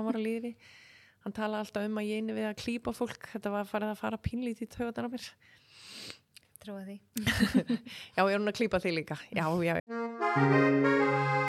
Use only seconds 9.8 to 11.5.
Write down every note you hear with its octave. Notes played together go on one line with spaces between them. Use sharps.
A#3
F4 G#4
C#3 G4 A#4
C5 D#5
A#4 C#5
G#4 C5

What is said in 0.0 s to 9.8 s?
hann var að lífi. Hann tala alltaf um að ég eini við að klípa fólk. Þetta var farið að fara pínlítið í taugarnar á mér Trúa því. Já, ég er hún að klípa þig líka. Já, já,